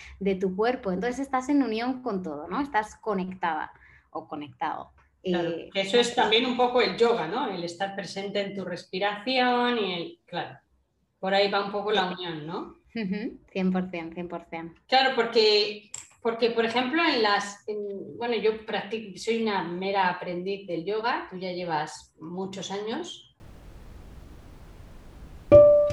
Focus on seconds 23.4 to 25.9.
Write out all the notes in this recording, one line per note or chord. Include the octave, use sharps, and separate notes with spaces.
D5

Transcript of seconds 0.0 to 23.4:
de tu cuerpo. Entonces estás en unión con todo, ¿no? Estás conectada o conectado. eso es también un poco el yoga, ¿no? El estar presente en tu respiración y el, claro, por ahí va un poco la unión, ¿no? 100%, 100%. Claro, porque Porque, por ejemplo, en las. bueno, yo practico, soy una mera aprendiz del yoga, tú ya llevas muchos años